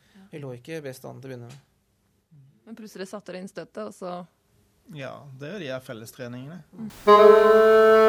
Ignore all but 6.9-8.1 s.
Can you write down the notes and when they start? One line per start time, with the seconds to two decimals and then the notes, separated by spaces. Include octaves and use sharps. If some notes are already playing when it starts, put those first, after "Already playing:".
7.07 G#3
7.18 A3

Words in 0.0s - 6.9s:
Ja. Vi lå ikke best an til å begynne med. Men plutselig satte dere inn støtet, og så Ja, det er jo de her fellestreningene mm.